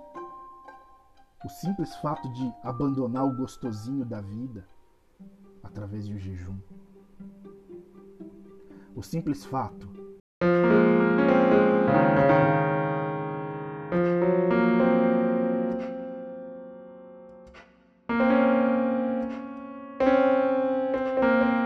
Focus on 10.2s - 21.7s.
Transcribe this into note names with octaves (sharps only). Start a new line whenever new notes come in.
F3
A#3
G#3
A#3
C#4
C4
G#3
C#3
D#3
C#3
D#3
C#3
F3
F#3
A#3
C4
A#3
C4
C#4
C4
C#4
C4
C4
A#3
C4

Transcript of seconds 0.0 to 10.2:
O simples fato de abandonar o gostosinho da vida através de um jejum. O simples fato